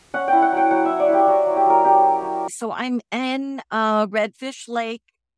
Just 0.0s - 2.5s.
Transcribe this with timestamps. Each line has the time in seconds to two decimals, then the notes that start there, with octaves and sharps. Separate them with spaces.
0.14 C#4 F#5
0.28 E4 G5
0.42 F#5
0.52 F#3 G5
0.71 F#3 F#5
0.85 E4 E5
1.00 D5
1.08 E4
1.13 G4
1.27 F#3 F#4
1.47 F#3
1.56 G4
1.66 F#3 A#4
1.84 C#4 G4
2.03 F#3
2.22 F#3